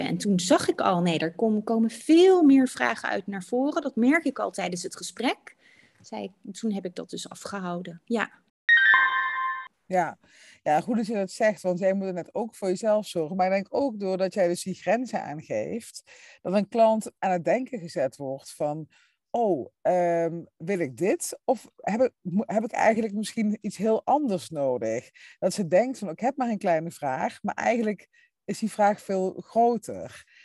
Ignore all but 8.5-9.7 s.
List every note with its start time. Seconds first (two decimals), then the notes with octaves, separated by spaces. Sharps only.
8.69 A#6
8.77 G6
8.85 A6
8.94 C6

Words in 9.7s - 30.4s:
Ja. ja, goed dat je dat zegt, want jij moet net ook voor jezelf zorgen. Maar ik denk ook doordat jij dus die grenzen aangeeft, dat een klant aan het denken gezet wordt van oh, um, wil ik dit? Of heb ik, heb ik eigenlijk misschien iets heel anders nodig? Dat ze denkt van, ik heb maar een kleine vraag, maar eigenlijk is die vraag veel groter.